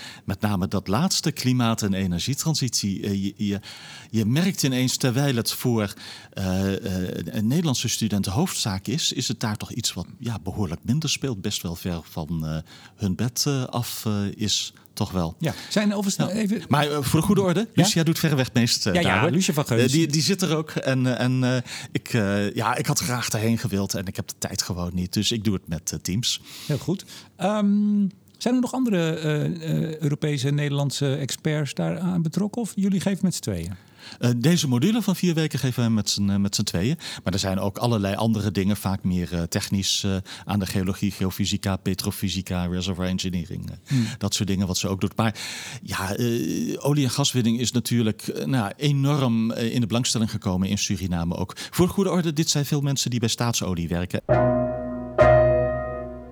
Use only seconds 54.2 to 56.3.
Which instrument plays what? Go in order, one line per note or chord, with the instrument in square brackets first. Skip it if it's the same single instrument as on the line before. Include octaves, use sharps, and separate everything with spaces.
[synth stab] C2 B2 B3 F4 [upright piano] D#5
[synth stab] C2 B2 B3 F4 [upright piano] D#5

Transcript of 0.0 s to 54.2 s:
Met name dat laatste, klimaat- en energietransitie. Uh, je, je, merkt ineens, terwijl het voor uh, een Nederlandse studenten hoofdzaak is, is het daar toch iets wat ja, behoorlijk minder speelt, best wel ver van hun bed af is toch wel. Ja, zijn overigens ja. even... Maar uh, voor de goede orde, Lucia doet verreweg meest uh, ja, ja, Lucia van Geus. Uh, die, die zit er ook. En, en ik, ja, ik had graag erheen gewild en ik heb de tijd gewoon niet. Dus ik doe het met Teams. Heel goed. Um, zijn er nog andere Europese en Nederlandse experts daaraan betrokken? Of jullie geven met z'n tweeën? Uh, deze module van vier weken geven wij met z'n, met z'n tweeën. Maar er zijn ook allerlei andere dingen, vaak meer uh, technisch uh, aan de geologie, geofysica, petrofysica, reservoir engineering. Hmm. Dat soort dingen wat ze ook doet. Maar ja, olie- en gaswinning is natuurlijk nou, enorm in de belangstelling gekomen in Suriname ook. Voor de goede orde, dit zijn veel mensen die bij staatsolie werken.